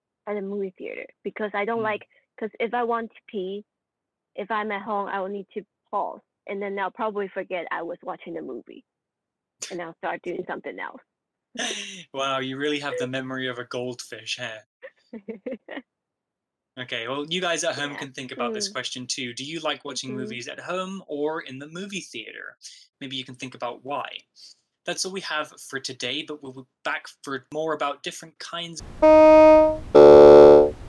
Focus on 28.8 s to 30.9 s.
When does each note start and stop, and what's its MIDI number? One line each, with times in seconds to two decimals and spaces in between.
29.02 29.75 63
29.94 30.64 38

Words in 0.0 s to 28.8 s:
at a movie theater because I don't Mm. like because if I want to pee, if I'm at home, I will need to pause and then I'll probably forget I was watching the movie, and I'll start doing something else. wow, you really have the memory of a goldfish, huh? Okay, well, you guys at home Yeah. can think about this Mm. question too. Do you like watching Mhm. movies at home or in the movie theater? Maybe you can think about why. That's all we have for today, but we'll be back for more about different kinds